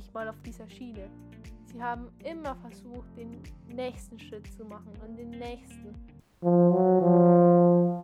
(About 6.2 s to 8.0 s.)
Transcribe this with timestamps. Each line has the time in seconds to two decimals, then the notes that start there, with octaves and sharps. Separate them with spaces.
6.43 F3
6.72 F#3
7.01 F3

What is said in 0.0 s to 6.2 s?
ich mal auf dieser Schiene. Sie haben immer versucht, den nächsten Schritt zu machen und den nächsten.